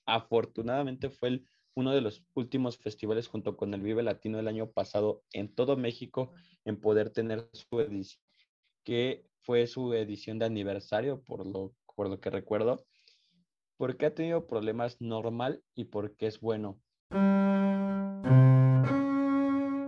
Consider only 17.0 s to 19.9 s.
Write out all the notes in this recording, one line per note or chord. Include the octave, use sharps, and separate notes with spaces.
G3
C3
C#4